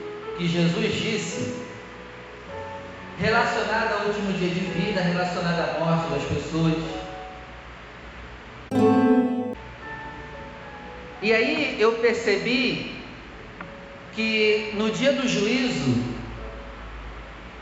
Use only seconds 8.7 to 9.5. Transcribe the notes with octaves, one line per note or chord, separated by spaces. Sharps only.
A3 B3 C4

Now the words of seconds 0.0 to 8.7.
que Jesus disse relacionada ao último dia de vida, relacionada à morte das pessoas.